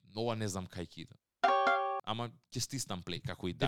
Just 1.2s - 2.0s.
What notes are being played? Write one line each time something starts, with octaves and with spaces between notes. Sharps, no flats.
G4 C#5 F5
F5